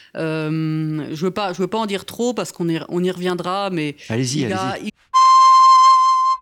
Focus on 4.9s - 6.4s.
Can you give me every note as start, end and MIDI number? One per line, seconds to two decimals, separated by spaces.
5.14 6.32 84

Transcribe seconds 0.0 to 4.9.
Euh, je veux pas je veux pas en dire trop parce qu'on y, on y reviendra, mais Allez-y, il a, allez-y.